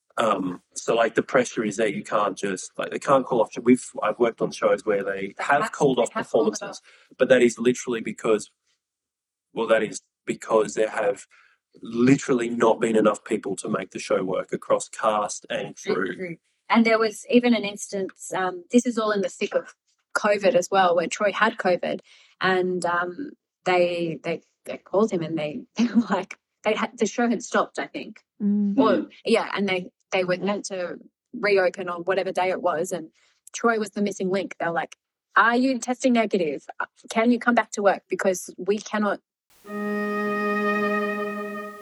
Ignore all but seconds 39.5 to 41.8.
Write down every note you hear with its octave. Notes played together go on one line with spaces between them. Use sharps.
G#3 D#5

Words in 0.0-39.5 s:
um So like the pressure is that you can't just like they can't call off. We've I've worked on shows where they have called off performances, but that is literally because, well, that is because they have literally not been enough people to make the show work across cast and crew. And there was even an instance. Um, this is all in the thick of COVID as well, where Troy had COVID, and um, they they they called him and they, they were like they had the show had stopped, I think, mm-hmm. or yeah, and they they were meant to reopen on whatever day it was, and Troy was the missing link. They're like, "Are you testing negative? Can you come back to work because we cannot